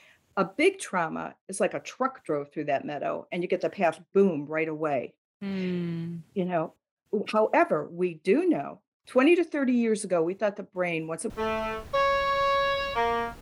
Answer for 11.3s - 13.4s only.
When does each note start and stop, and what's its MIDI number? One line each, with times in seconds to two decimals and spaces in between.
11.38 11.76 57
11.94 12.90 73
12.96 13.26 58